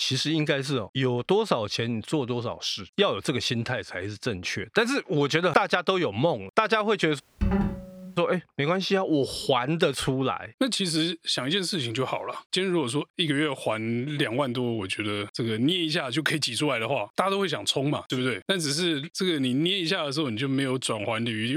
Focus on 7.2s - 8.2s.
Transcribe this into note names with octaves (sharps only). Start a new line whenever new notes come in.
F#3
G3
F#3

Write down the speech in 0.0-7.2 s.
其实应该是哦，有多少钱你做多少事，要有这个心态才是正确。但是我觉得大家都有梦，大家会觉得。